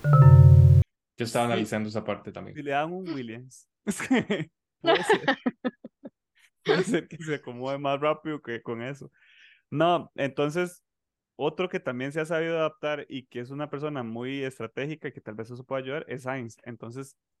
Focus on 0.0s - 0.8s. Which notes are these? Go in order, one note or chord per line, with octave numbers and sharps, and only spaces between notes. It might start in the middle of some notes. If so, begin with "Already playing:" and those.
D3
C3
F#2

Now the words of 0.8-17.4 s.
Yo estaba Sí. analizando esa parte si también. le dan un Williams, puede ser, puede ser que se acomode más rápido que con eso. No, entonces, otro que también se ha sabido adaptar y que es una persona muy estratégica y que tal vez eso pueda ayudar es Sainz. Entonces,